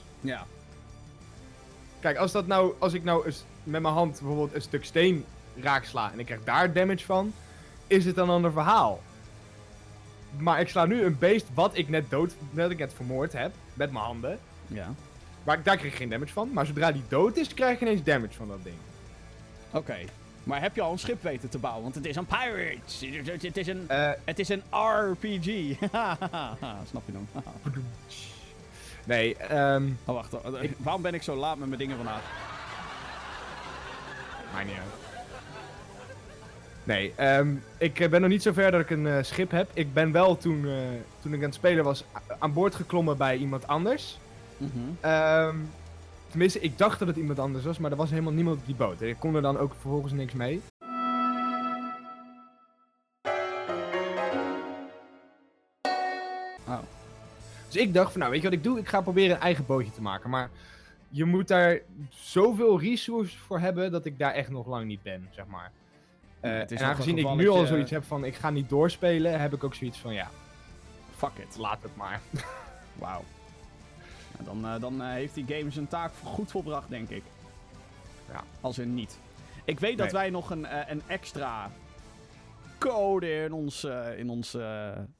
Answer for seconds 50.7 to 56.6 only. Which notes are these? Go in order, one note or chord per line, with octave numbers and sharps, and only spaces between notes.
B3 E5
F#4 G#4 D5 E5 G5
F3 F4 D#5
F#3 C#5 C7
C5 D#5 E5 G#5
C#4 D#4 F#4 A#4
F#4